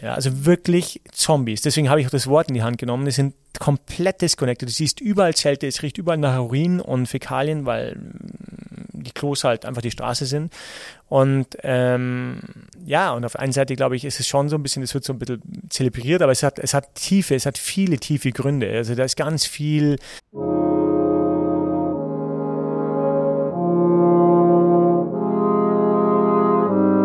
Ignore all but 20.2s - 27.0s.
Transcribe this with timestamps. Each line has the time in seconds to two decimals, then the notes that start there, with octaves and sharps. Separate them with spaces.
20.35 F2 C#3 F3 G#3 D#4
21.93 D#2 D#3 G#3 C#4
23.50 D#2 C#3 F3
25.09 C3 F3 G#3
26.66 G#2 G3 C4 D#4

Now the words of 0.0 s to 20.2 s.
Ja, also wirklich Zombies. Deswegen habe ich auch das Wort in die Hand genommen. Die sind komplett disconnected. Du siehst überall Zelte, es riecht überall nach Urin und Fäkalien, weil mm, die Klos halt einfach die Straße sind. Und ähm, ja, und auf der einen Seite, glaube ich, ist es schon so ein bisschen, es wird so ein bisschen zelebriert, aber es hat, es hat tiefe, es hat viele tiefe Gründe. Also da ist ganz viel